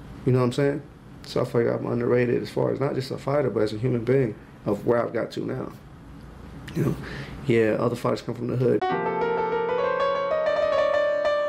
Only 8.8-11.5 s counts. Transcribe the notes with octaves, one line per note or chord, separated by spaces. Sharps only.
F#4
C3 F3 A#3 G4
A4
A#4
A4
A#4
B4
C#5
C5
C#5
C#5
D#5
D5
D5
D#5
C#5
D5
D5
D5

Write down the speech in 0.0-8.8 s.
You know what I'm saying? So I feel like I'm underrated as far as not just a fighter, but as a human being of where I've got to now. You know, yeah, other fighters come from the hood.